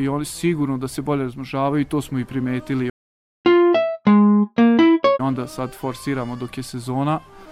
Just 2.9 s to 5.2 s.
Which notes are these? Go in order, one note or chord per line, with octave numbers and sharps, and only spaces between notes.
F4
E5
G#3
A#3
E4
C#5